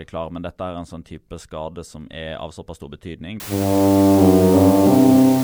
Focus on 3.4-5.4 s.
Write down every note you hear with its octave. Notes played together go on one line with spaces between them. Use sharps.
G2
F#2
G2
C3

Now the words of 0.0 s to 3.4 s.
blir klar. Men dette er en sånn type skade som er av såpass stor betydning.